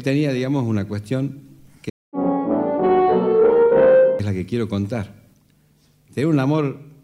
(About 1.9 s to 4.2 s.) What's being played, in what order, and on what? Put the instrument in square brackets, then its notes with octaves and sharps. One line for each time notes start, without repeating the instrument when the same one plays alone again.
[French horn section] F2 C#3 F#3 B3 C#4
A2 E3 G3 B3 D4
D#2 C#3 F#3 A#3 F#4
B2 F#3 A#3 A4
D#2 D#3 G#3 A#4
D2 C3 D#3 G3 B3 C5